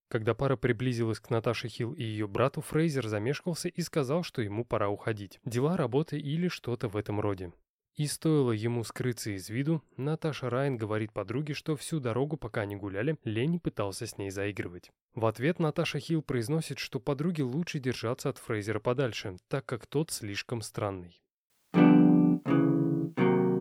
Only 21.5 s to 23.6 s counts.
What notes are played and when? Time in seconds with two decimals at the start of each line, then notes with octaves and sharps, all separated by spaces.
21.74 F2 D3 G3 B3 D4
22.46 D2 C#3 E3
23.17 C3 D#3 F#3 A#3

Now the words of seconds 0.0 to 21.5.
Когда пара приблизилась к Наташе Хилл и ее брату, Фрейзер замешкался и сказал, что ему пора уходить. Дела, работы или что-то в этом роде. И стоило ему скрыться из виду, Наташа Райан говорит подруге, что всю дорогу, пока они гуляли, Ленни пытался с ней заигрывать. В ответ Наташа Хилл произносит, что подруге лучше держаться от Фрейзера подальше, так как тот слишком странный.